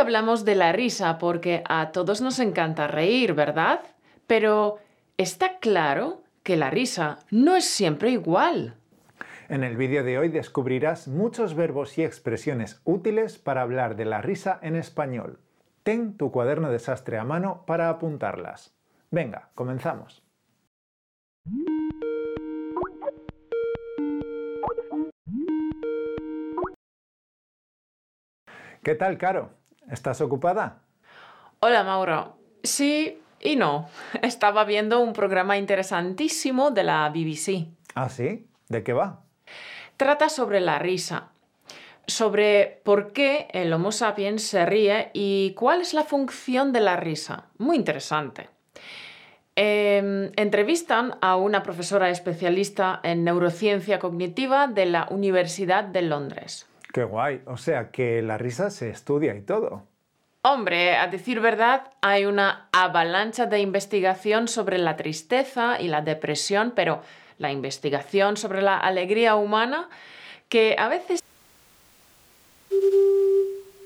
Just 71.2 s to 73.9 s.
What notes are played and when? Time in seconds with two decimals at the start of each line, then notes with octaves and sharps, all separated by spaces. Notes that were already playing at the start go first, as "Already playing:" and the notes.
72.71 G4
72.81 G4
72.91 G4